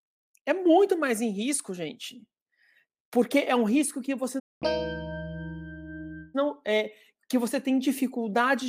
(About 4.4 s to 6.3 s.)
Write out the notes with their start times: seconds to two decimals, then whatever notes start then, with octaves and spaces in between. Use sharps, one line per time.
4.62 D2 E3 D#4 G6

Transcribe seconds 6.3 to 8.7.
não é que você tem dificuldade